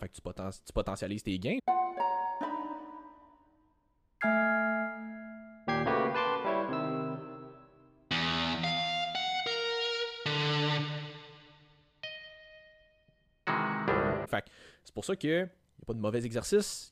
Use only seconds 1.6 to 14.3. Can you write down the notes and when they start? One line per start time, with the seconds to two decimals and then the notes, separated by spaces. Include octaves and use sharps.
1.68 F4 F#5
1.97 C#5 A#5
2.41 D4 D#4 D#5 B5
4.21 A3 E5 G#5 F6 G#6 C7
5.67 D#2 A#2 G4 G5 G#6 C7
5.86 C#3 A3 A#3 F#4 G4 B4
6.14 B4 A5 C6 D6
6.45 G3 E4 C#5
6.69 C3 D#3 E6
8.11 E2
8.64 F5
9.15 F#5
9.47 A#4
10.26 D3
12.03 D#5
13.47 C3 D#3 E3 G#3 F#4
13.88 G1 C2 A2 G3 G#3 D4